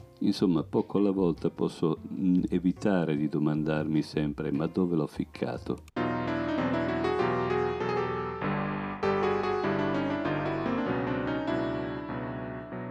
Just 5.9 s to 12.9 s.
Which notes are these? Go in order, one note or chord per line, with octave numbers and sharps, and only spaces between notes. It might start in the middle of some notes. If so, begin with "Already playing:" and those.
E2 B2 F#3 D#4 F4
D4 E4
D#4
E2 B2 F#3 C4 D4
D4 E4
E4 F#4
F#4 G#4
E2 B2 F#3 F4 G4
F#4 G#4
E2 B2 F#3 A4
G#4
G4 A4
G1 G2 D3 G3
G1 G2 D3 G3 G4 A4
F#4 G#4
F#4 G#4
G1 G2 D3 G3 D4 E4
D4 E4
C#4 D#4
D4 E4
G1 G2 D3 G3 D#4 F4
E4 F#4
A#3 C4
D4
C#2 B2 F#3 B3 C#4
C4 D4
C#4 D#4
C#2 B2 F#3 D4 E4
C#2 B2 F#3
B2 F#3